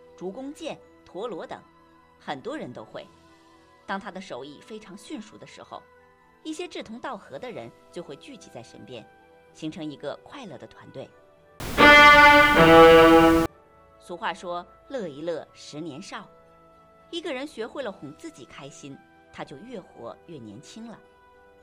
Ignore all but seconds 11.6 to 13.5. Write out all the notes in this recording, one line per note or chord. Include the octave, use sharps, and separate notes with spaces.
D4
E3